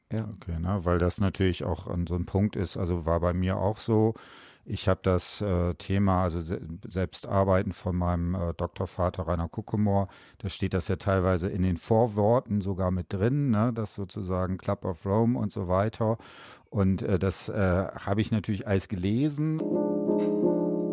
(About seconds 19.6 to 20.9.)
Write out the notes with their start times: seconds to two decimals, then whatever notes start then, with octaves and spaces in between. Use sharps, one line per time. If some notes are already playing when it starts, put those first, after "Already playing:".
Already playing: F3 G#3 D4 D#4
19.71 F3 G#3 D4
20.06 F3 G#3 D4 D#4
20.42 F3 G#3 D4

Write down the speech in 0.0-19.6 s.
Ja. Okay, na, weil das natürlich auch an so einem Punkt ist, also war bei mir auch so, ich habe das äh, Thema, also se selbst arbeiten von meinem äh, Doktorvater Rainer Kuckumor, da steht das ja teilweise in den Vorworten sogar mit drin, ne, das sozusagen Club of Rome und so weiter. Und äh, das äh, habe ich natürlich alles gelesen.